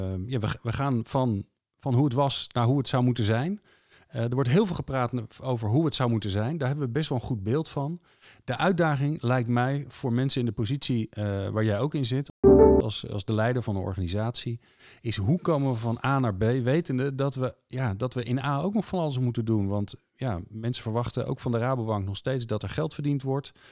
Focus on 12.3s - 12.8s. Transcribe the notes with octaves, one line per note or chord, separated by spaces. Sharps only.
D2 C3 G3 B3 D4 G4
A4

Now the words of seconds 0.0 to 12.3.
ja, we, we gaan van, van hoe het was naar hoe het zou moeten zijn. Uh, er wordt heel veel gepraat over hoe het zou moeten zijn. Daar hebben we best wel een goed beeld van. De uitdaging lijkt mij voor mensen in de positie uh, waar jij ook in zit,